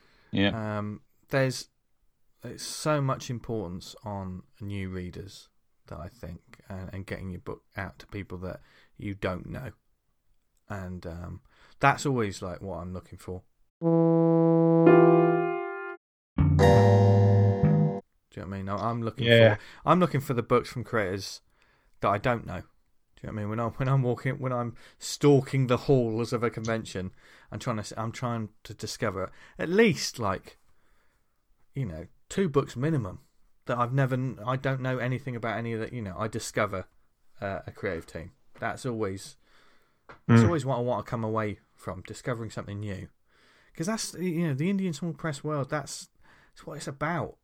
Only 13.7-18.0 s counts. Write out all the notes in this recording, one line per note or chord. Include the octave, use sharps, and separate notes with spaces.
E3
F4 G4
F2 D3 C#4
G2 A#2 A#5
G#2
D#3 G#3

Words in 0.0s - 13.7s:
Yeah. Um, there's there's so much importance on new readers that I think, and, and getting your book out to people that you don't know, and um, that's always like what I'm looking for.